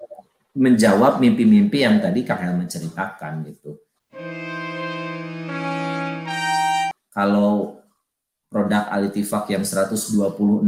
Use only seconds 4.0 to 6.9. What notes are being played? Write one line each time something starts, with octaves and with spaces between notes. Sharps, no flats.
E3 D#4 E4 C5
C#4
G5 A#5